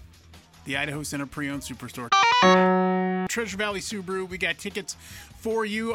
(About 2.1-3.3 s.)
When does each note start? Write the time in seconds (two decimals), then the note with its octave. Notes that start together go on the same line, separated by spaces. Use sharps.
2.12 G4
2.23 A#4
2.32 B4
2.42 F#3 C#5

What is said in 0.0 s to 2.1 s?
the Idaho Center Pre-Owned Superstore.